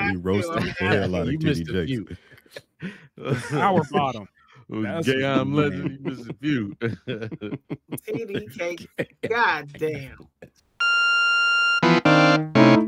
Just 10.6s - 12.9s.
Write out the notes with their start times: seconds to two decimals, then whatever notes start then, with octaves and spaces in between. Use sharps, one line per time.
10.80 F6
11.83 E3 F3 B3
12.05 D#3 C4 D4 F5
12.55 C3 A3 C#4 D#4 E4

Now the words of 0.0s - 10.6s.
I You roasted Yeah. the hell out of You missed TD. Jakes. Power bottom. That's Gay a I'm good legend. You missed a few. TD cake. God damn.